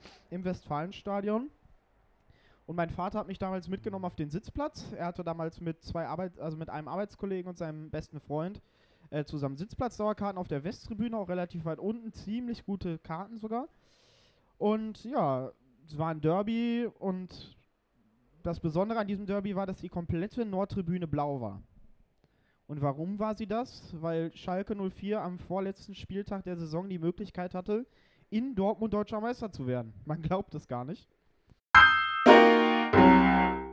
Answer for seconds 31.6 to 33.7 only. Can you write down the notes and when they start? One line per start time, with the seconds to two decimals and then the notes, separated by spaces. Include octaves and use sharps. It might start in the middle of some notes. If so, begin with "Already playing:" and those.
31.75 D#6 E6 G6 C7
32.26 A#3 D#4 F4 F#4 A#4 G5
32.93 C2 F#3